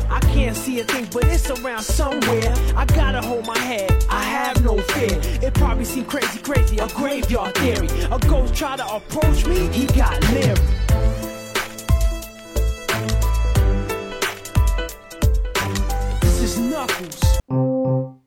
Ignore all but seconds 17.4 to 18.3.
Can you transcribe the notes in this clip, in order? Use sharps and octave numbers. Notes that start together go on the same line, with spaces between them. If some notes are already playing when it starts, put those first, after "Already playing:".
C3 C4
C3